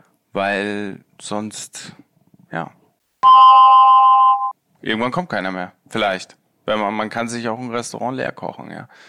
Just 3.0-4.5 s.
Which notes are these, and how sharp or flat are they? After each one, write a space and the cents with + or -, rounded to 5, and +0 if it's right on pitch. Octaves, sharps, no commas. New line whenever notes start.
G5 +40 C6 -15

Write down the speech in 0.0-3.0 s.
weil sonst, ja,